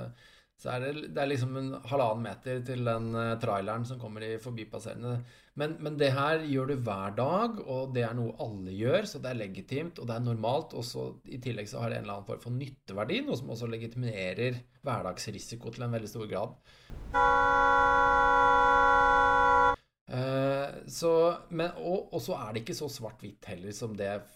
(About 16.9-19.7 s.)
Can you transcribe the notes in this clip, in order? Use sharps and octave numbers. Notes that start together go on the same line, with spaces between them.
C#4 B4